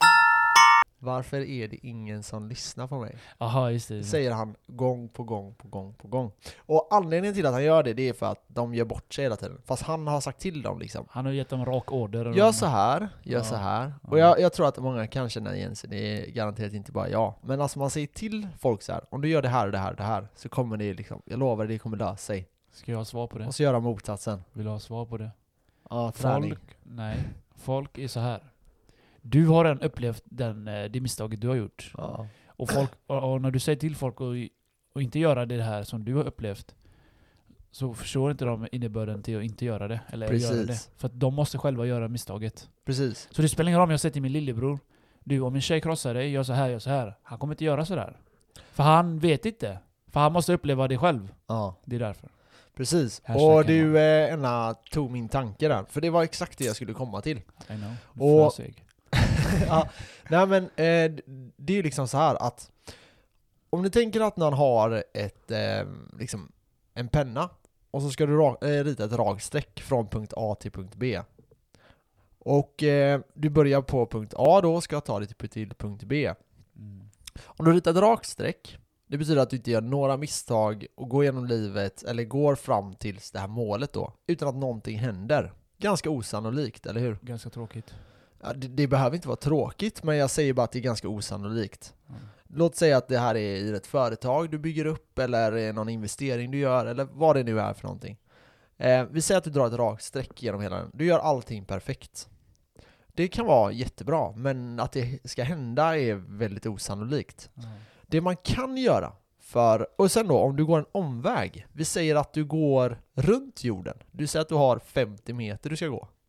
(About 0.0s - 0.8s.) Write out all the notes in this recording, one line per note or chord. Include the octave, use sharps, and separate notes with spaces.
A5 A#5 E6 F6 A6
A#5 C6 D6 A#6 C#7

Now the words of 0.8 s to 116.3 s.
Varför är det ingen som lyssnar på mig? Jaha, just det. säger han gång på gång på gång på gång. Och anledningen till att han gör det, det är för att de gör bort sig hela tiden. Fast han har sagt till dem liksom. Han har gett dem rak order. Gör de- så här, gör Ja. så här. Och jag, jag tror att många kan känna igen sig, det är garanterat inte bara jag. Men alltså man säger till folk så här, om du gör det här och det här och det här, så kommer det liksom, jag lovar det kommer lösa sig. Ska jag ha svar på det? Och så göra motsatsen. Vill du ha svar på det? Ja, träning. Folk, nej. Folk är så här. Du har redan upplevt den, eh, det misstaget du har gjort. Ja. Och, folk, och, när du säger till folk att och inte göra det här som du har upplevt så förstår inte de innebörden till att inte göra det. Eller Precis. göra det. För att de måste själva göra misstaget. Precis. Så det spelar ingen roll om jag säger till min lillebror Du om en tjej krossar dig, gör så här, gör så här. Han kommer inte göra så där. För han vet inte. För han måste uppleva det själv. Ja. Det är därför. Precis. Och du, eh, Enna, tog min tanke där. För det var exakt det jag skulle komma till. I know. Och-. ja, nej men eh, det är ju liksom så här att om du tänker att någon har ett, eh, liksom en penna och så ska du ra- eh, rita ett raksträck från punkt A till punkt B. Och eh, du börjar på punkt A då ska ta dig till, till punkt B. Mm. Om du ritar ett raksträck, det betyder att du inte gör några misstag och går genom livet eller går fram till det här målet då, utan att någonting händer. Ganska osannolikt, eller hur? Ganska tråkigt. Ja, det, det behöver inte vara tråkigt, men jag säger bara att det är ganska osannolikt. Mm. Låt säga att det här är i ett företag du bygger upp, eller någon investering du gör, eller vad det nu är för någonting. Eh, vi säger att du drar ett rakt streck genom hela den. Du gör allting perfekt. Det kan vara jättebra, men att det ska hända är väldigt osannolikt. Mm. Det man kan göra för, och sen då om du går en omväg, vi säger att du går runt jorden, du säger att du har 50 meter du ska gå,